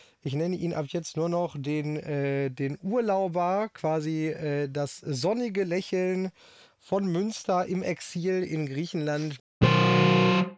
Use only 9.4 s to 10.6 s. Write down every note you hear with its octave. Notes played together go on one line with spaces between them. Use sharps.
B2 D#3 F#3 C5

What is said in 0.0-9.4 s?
ich nenne ihn ab jetzt nur noch den, äh, den Urlauber, quasi äh, das sonnige Lächeln von Münster im Exil in Griechenland.